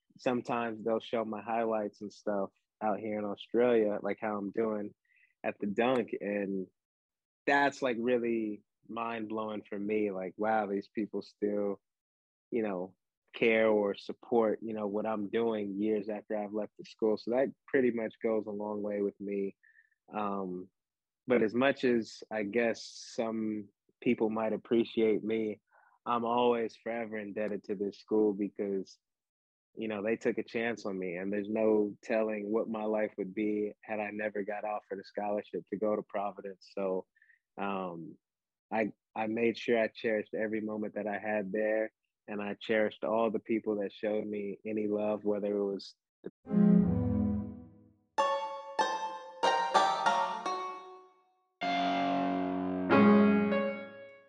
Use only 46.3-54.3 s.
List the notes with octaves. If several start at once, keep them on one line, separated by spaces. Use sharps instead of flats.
F3 G#3 C4
E2 G#2 B3
C#5 A5
C5 A5
A#4 C5 E5 G5 A#5
D#3 G4 A4 E5 A5
F#3 A3 F5 A#5
F#4
F#2 F5
A2 G#3 C#4
C#5